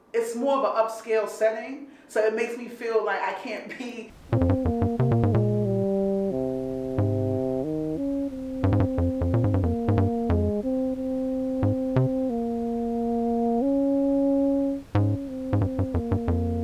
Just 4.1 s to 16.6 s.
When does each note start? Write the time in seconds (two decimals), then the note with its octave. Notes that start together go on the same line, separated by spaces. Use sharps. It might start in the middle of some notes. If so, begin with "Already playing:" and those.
4.32 A#2 C4
4.41 F2
4.49 G2
4.65 F2 A#3
4.82 G2
4.99 C3 A#3
5.11 A#2
5.23 G#2
5.33 A#2 G#3
5.65 G3
6.31 C3
6.98 G#2
7.64 D#3
7.97 C#4
8.31 C4
8.63 G2
8.72 G#2
8.80 G2
8.98 F2
9.21 F2
9.34 A#2
9.44 G#2
9.54 G2
9.63 F2 A#3
9.88 G#2
9.97 G2
10.29 F2 G#3
10.63 C4
10.96 C4
11.63 G#2
11.96 C3
12.30 A#3
13.62 C#4
14.95 G#2 C#4
15.28 C4
15.53 G#2
15.61 G2 C4
15.79 G2
15.94 F2 A#3
16.11 G2
16.28 F2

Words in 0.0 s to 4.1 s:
it's more of an upscale setting. So it makes me feel like I can't be.